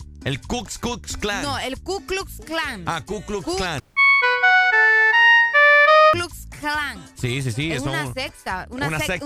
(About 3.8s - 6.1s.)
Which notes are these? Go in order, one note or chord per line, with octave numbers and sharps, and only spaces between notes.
C#6
B4
F#5
A4
A#5
D5
D#5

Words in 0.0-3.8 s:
El Ku Klux Klan. No, el Ku Klux Klan. Ah, Ku Klux Ku Klan.